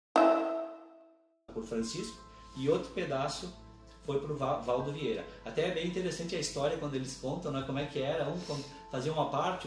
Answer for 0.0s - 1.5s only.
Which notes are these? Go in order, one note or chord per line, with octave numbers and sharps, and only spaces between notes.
E4 E5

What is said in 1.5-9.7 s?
por Francisco e outro pedaço foi para o Valdo Vieira. Até é bem interessante a história quando eles contam né, como é que era, um fazia uma parte,